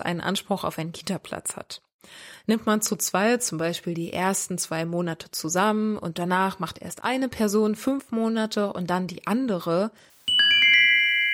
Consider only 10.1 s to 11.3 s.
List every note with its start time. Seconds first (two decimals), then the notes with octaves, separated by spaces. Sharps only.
10.28 F#7
10.39 G#6
10.51 D7
10.62 C7
10.74 B6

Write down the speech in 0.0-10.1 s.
einen Anspruch auf einen Kitaplatz hat. Nimmt man zu zweit zum Beispiel die ersten zwei Monate zusammen und danach macht erst eine Person fünf Monate und dann die andere,